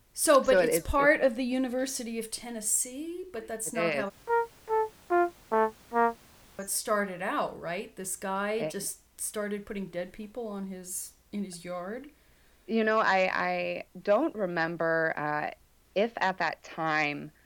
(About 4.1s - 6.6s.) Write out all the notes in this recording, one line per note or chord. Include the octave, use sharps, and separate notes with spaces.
A#4
A4
F4
A3
A#3